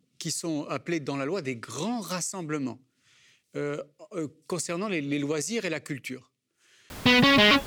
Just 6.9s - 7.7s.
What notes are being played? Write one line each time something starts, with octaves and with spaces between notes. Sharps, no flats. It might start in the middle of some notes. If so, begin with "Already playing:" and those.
B3
C#4
G#3
C#4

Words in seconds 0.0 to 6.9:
qui sont appelés dans la loi des grands rassemblements euh, euh, concernant les, loisirs et la culture.